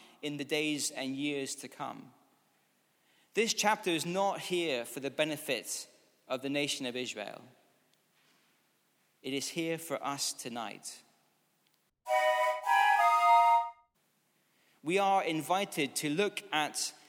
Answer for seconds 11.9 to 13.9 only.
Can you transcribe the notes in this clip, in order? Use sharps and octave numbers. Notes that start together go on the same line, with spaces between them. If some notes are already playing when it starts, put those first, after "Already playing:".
D#5 F#5 B5
G5 G#5 A#5 B5
F5 A#5 D#6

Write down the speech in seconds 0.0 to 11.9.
in the days and years to come. This chapter is not here for the benefit of the nation of Israel. It is here for us tonight.